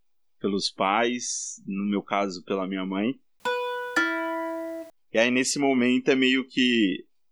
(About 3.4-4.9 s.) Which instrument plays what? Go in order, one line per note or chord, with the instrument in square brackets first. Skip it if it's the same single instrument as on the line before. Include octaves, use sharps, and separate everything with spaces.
[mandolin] B4 [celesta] B5
[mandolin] E4 [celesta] F6 A6